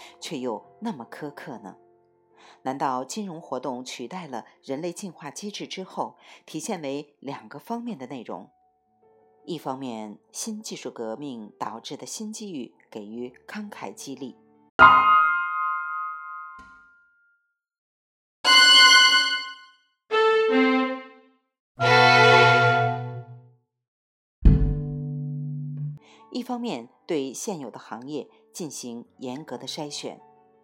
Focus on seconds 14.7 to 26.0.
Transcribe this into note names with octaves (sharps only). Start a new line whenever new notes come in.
C6 D#6 F6
C6 F#6
A4
C4
B2 F#4 A4 B4 F5
D3 B3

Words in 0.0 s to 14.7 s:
却又那么苛刻呢？难道金融活动取代了人类进化机制之后，体现为两个方面的内容？一方面，新技术革命导致的新机遇给予慷慨激励；